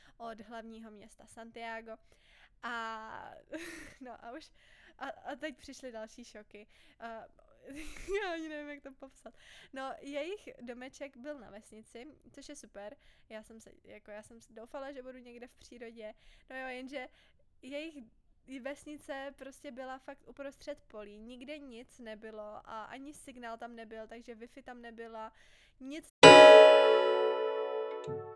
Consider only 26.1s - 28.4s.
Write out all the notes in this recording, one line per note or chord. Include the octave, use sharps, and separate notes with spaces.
C#4 F#4 A4 B4 D#5